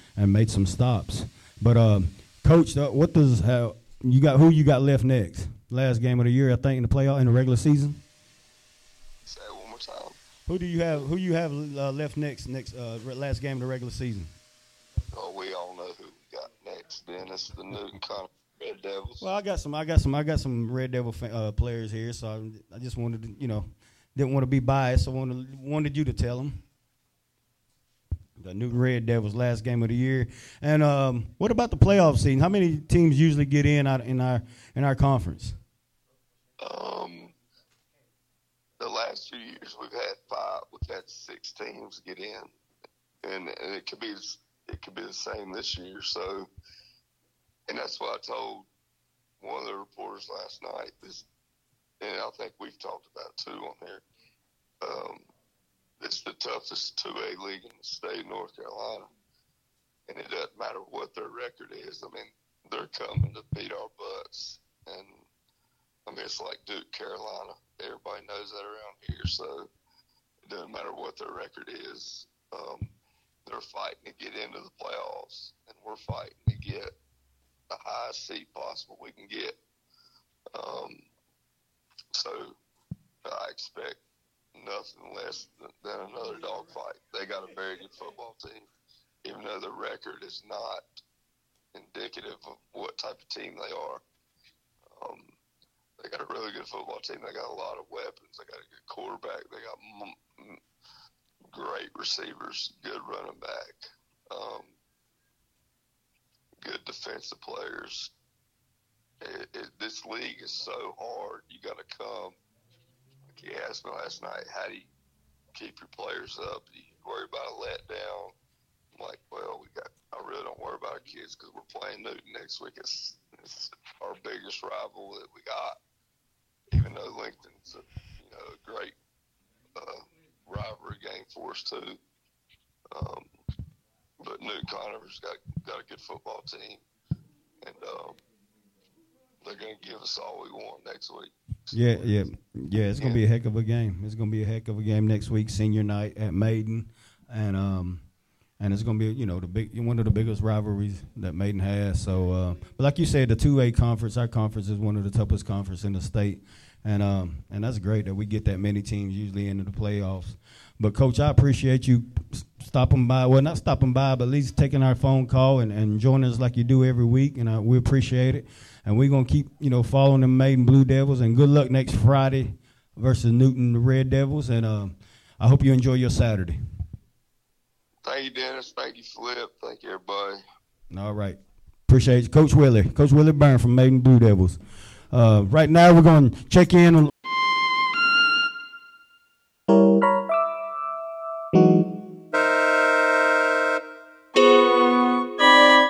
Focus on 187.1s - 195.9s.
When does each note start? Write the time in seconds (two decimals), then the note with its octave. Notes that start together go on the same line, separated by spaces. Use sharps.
187.29 C6
187.96 F6
189.68 G3 E4 G4 A#4 C#5
190.02 C#5 A#5 B5 F6
190.29 E5 D6 E6
191.53 E3 F#3 G#3 D#4 F#4
192.33 D#4 A#4 C5 E5
194.36 B3 F4 G#4 C5 C#6
195.40 C4 D#4 D5 B5 G#6